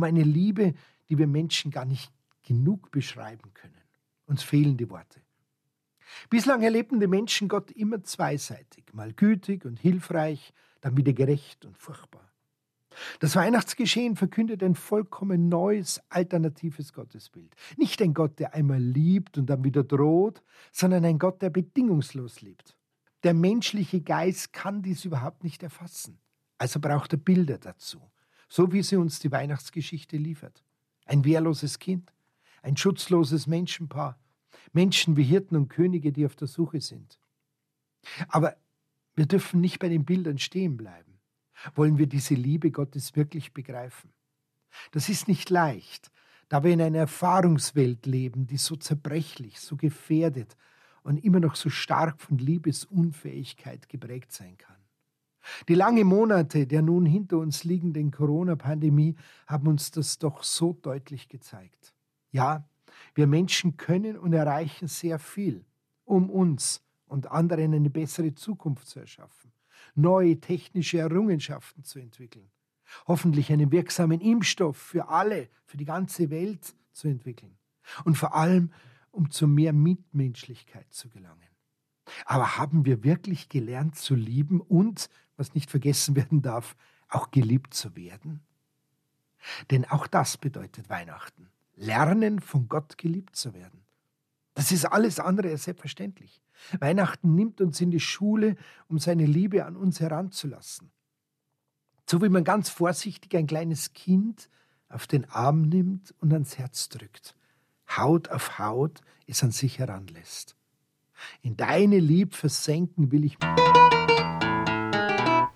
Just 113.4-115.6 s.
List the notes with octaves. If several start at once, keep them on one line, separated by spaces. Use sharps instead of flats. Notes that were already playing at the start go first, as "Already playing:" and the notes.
E2
B4
E2
B4
E2 A#4
A#4
E2
A2
A2
G#3
G4
B2
E4